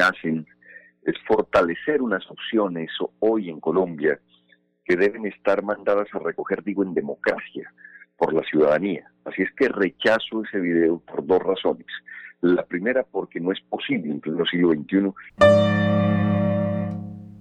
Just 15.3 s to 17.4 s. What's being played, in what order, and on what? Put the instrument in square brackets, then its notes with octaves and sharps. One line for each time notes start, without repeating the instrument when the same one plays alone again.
[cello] G#2 F3 [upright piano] D5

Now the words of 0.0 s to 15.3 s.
hacen es fortalecer unas opciones hoy en Colombia que deben estar mandadas a recoger, digo, en democracia por la ciudadanía. Así es que rechazo ese video por dos razones. La primera, porque no es posible en pleno siglo XXI